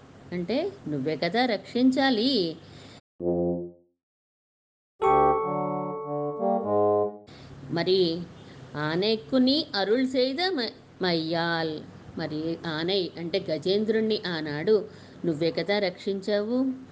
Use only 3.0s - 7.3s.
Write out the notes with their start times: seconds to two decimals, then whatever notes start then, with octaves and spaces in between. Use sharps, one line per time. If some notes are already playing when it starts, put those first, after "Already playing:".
3.21 F2
5.02 D2 G4 A4 C#6
5.43 D3 F#3
6.04 D3
6.39 G3 A#3
6.63 G#2 G#3